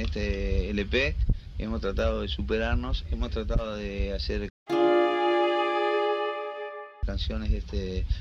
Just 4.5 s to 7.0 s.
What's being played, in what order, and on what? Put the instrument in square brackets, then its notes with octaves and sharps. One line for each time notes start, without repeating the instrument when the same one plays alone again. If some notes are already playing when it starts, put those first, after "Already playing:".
[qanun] D4 F4 [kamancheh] G#4 D5